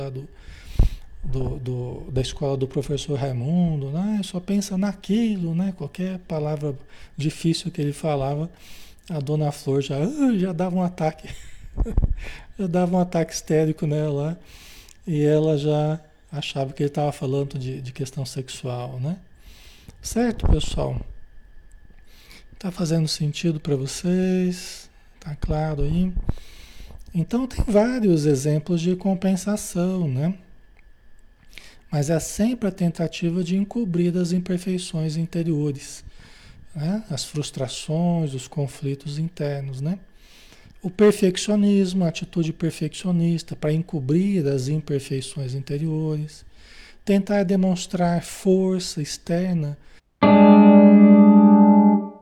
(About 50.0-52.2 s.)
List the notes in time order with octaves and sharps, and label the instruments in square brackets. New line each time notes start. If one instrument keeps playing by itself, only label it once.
[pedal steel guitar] G3 G#3 D4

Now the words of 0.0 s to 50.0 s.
lá do, do, do, da escola do professor Raimundo, né? Só pensa naquilo, né? Qualquer palavra difícil que ele falava, a dona Flor já, uh, já dava um ataque, já dava um ataque histérico nela e ela já achava que ele estava falando de, de questão sexual, né? Certo, pessoal? Tá fazendo sentido para vocês? Tá claro aí? Então tem vários exemplos de compensação, né? Mas é sempre a tentativa de encobrir as imperfeições interiores, né? as frustrações, os conflitos internos. Né? O perfeccionismo, a atitude perfeccionista para encobrir as imperfeições interiores. Tentar demonstrar força externa